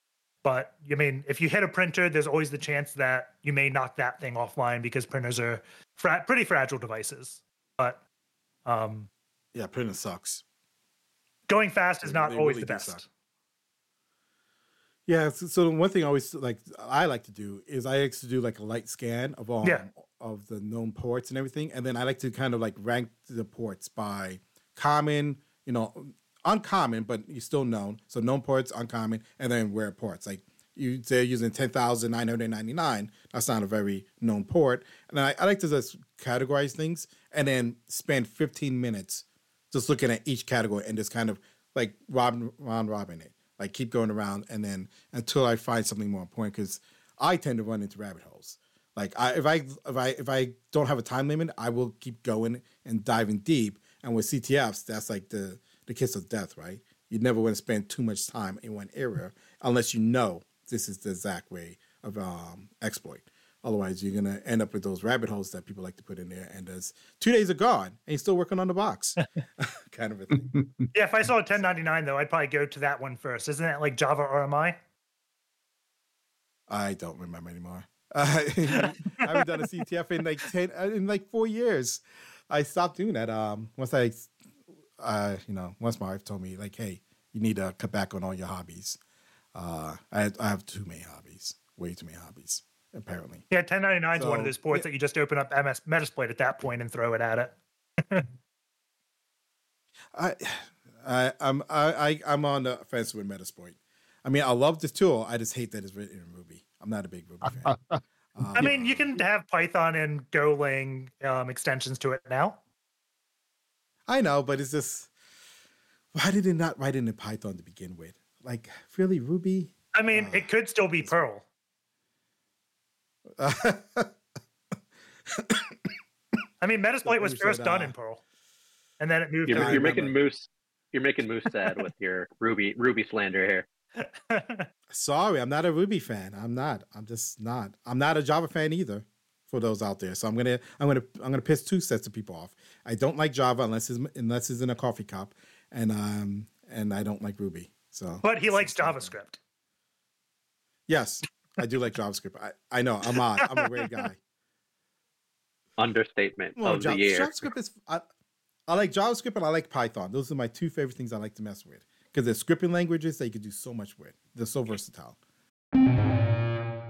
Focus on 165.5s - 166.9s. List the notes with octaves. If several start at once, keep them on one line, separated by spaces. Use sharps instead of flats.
C4
B2
G#2
A#2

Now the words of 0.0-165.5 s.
But I mean, if you hit a printer, there's always the chance that you may knock that thing offline because printers are fra- pretty fragile devices. But um, yeah, printing sucks. Going fast is not always really the best. Suck. Yeah, so, so one thing I always like I like to do is I like to do like a light scan of all yeah. of the known ports and everything, and then I like to kind of like rank the ports by common, you know, uncommon, but you still known. So known ports, uncommon, and then rare ports. Like you, they're using ten thousand nine hundred ninety nine. That's not a very known port. And I, I like to just categorize things and then spend fifteen minutes just looking at each category and just kind of like round round robin it, like keep going around, and then until I find something more important. Because I tend to run into rabbit holes. Like I, if I if I if I don't have a time limit, I will keep going and diving deep. And with CTFs, that's like the the kiss of death, right? You never want to spend too much time in one area unless you know this is the exact way of um, exploit. Otherwise, you're gonna end up with those rabbit holes that people like to put in there. And as two days are gone, and you're still working on the box, kind of a thing. Yeah, if I saw a 1099 though, I'd probably go to that one first. Isn't that like Java RMI? I don't remember anymore. I haven't done a CTF in like ten uh, in like four years. I stopped doing that. Um, once I, uh, you know, once my wife told me like, hey, you need to cut back on all your hobbies. Uh, I I have too many hobbies, way too many hobbies, apparently. Yeah, 1099 is one of those ports yeah. that you just open up MS Metasploit at that point and throw it at it. I, I, I'm I, I am on the fence with Metasploit. I mean, I love this tool. I just hate that it's written in Ruby. I'm not a big Ruby fan. um, I mean, you can have Python and Golang um, extensions to it now. I know, but it's just why did it not write in Python to begin with? Like, really, Ruby? I mean, uh, it could still be Perl. I mean, Metasploit was first done in Perl, and then it moved. You're, you're making Moose. You're making Moose sad with your Ruby Ruby slander here. Sorry, I'm not a Ruby fan. I'm not. I'm just not. I'm not a Java fan either. For those out there, so I'm gonna I'm gonna I'm gonna piss two sets of people off. I don't like Java unless it's unless it's in a coffee cup, and um and I don't like Ruby. So, but he likes JavaScript. Yes, I do like JavaScript. I, I know I'm odd. I'm a weird guy. Understatement well, of the year. JavaScript is. I, I like JavaScript and I like Python. Those are my two favorite things I like to mess with because they're scripting languages that you can do so much with. They're so versatile.